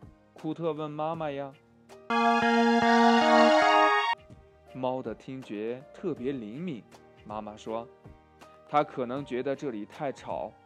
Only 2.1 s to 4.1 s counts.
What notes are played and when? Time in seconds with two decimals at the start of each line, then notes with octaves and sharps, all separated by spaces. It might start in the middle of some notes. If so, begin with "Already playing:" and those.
Already playing: A#3 F5 G#5
2.42 A#3
2.82 A#3 F#5 A#5
3.21 D#4 C#6 F6
3.62 G#4 A#5 C#6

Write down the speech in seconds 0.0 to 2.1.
库特问妈妈呀。